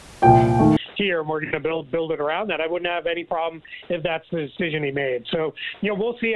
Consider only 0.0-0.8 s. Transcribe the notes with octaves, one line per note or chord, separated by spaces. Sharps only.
C2 A#2 F3 G5
D#3 A3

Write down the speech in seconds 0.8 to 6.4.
here, and we're going to build build it around that. I wouldn't have any problem if that's the decision he made. So, you know, we'll see.